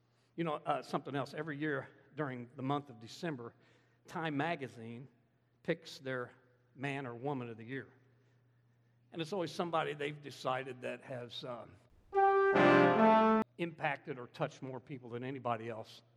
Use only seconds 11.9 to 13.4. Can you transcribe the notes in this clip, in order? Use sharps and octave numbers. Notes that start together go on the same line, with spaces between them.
G4
G#2 C3 F3 G3 G#3 D4
A3